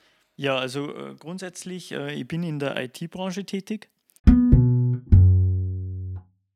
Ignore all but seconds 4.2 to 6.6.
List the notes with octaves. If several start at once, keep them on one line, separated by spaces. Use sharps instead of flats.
B3
B2
F#2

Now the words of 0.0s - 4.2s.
Ja, also äh, grundsätzlich, äh, ich bin in der IT-Branche tätig,